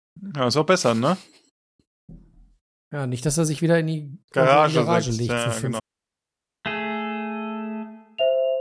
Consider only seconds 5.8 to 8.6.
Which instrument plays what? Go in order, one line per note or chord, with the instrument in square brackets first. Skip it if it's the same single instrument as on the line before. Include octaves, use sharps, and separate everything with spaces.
[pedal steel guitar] A3 G#4
[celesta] C5 E5 F7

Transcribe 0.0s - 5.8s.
Ja, ist auch besser, ne? Ja, nicht, dass er sich wieder in die Garage Garage legt Ja, für fünf genau.